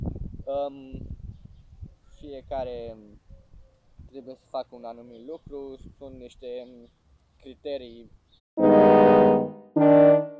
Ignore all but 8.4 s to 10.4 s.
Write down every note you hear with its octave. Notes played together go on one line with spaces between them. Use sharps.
G2 D#3 G#3 B3 D#4
D#3 D4